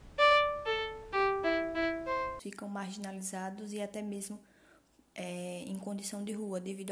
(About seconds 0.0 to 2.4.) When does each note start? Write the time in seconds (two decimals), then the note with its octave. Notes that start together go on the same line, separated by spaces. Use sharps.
0.19 D5
0.66 A4
1.13 G4
1.44 E4
1.75 E4
2.07 C5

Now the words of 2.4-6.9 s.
ficam marginalizados e até mesmo é, em condição de rua devido